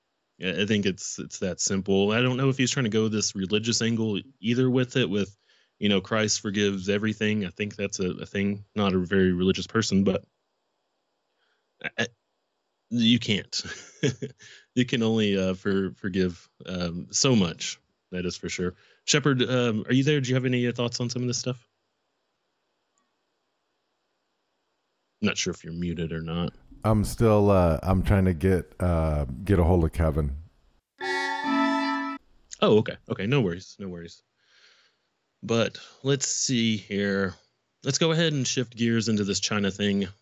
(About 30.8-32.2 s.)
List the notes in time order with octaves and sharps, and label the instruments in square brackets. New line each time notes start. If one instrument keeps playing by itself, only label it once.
[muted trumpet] C#4 [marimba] F#4 G5 [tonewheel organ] A5 A6
[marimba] A#3 C#4 [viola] E4 E5 [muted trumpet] D5